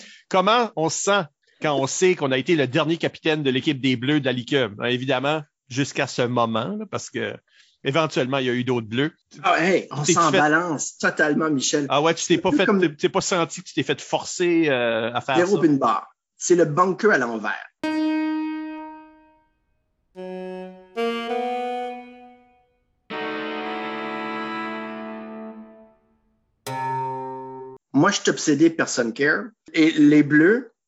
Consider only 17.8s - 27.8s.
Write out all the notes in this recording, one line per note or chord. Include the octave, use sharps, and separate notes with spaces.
D#4
F#3
A#3
B3
A3 D#4 F#4
E4
C3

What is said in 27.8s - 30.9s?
Moi, je suis obsédé, personne care. Et les bleus,